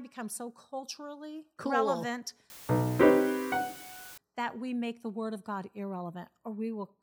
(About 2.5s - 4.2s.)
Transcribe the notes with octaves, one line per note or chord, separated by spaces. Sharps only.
B1
C4 D#4 G4 B4 C#5 D#5
F#5